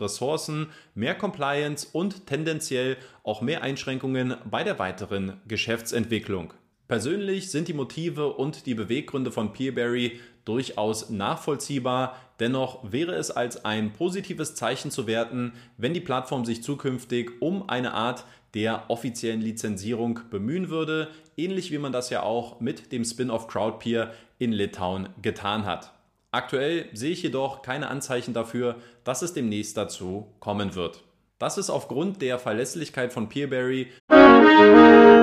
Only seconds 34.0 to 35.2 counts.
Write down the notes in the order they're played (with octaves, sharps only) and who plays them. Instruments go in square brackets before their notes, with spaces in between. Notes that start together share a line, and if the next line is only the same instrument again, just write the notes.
[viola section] C#4 F#4 [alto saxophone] D#4
[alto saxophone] A#3
[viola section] D#4 G#4
[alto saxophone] G#3
[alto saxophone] A#3 [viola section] D#4 G#4